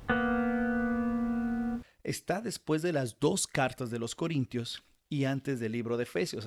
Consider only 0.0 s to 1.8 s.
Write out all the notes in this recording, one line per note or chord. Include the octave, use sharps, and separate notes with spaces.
A#3 B3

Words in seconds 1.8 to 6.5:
Está después de las dos cartas de los Corintios y antes del libro de Efesios.